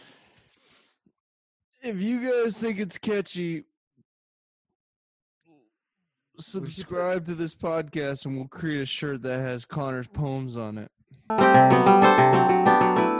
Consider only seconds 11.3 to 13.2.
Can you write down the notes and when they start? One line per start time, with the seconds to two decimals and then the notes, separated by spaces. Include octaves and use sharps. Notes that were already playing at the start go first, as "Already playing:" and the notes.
Already playing: A3
11.38 G3 C4 G4
11.54 C3
11.70 F#3 B3
11.86 G3
12.02 D4 A4 C5
12.18 C3
12.33 F#3 C4
12.49 F#3
12.65 B3 D4 G4
12.81 F#3
12.96 A3 E4 B4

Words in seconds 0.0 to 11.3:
if you guys think it's catchy, subscribe to this podcast and we'll create a shirt that has Connor's poems on it.